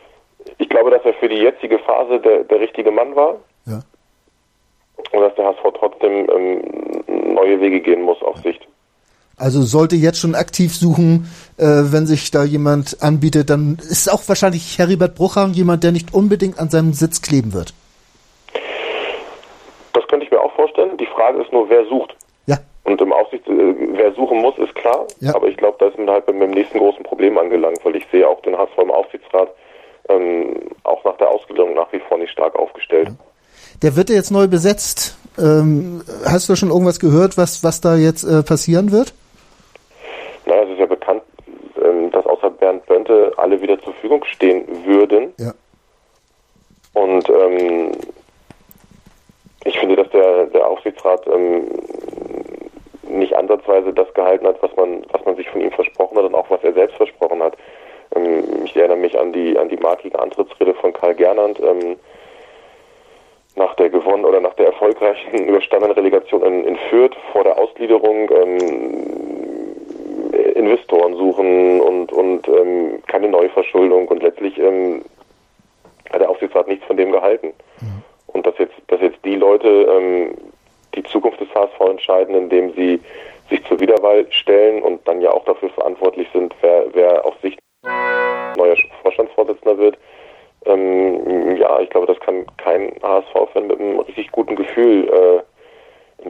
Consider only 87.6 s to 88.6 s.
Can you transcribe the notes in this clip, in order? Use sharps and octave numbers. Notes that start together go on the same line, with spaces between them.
B2 F#3 B4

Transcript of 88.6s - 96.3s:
neuer Vorstandsvorsitzender wird. Ähm, ja, ich glaube, das kann kein HSV-Fan mit einem richtig guten Gefühl äh, in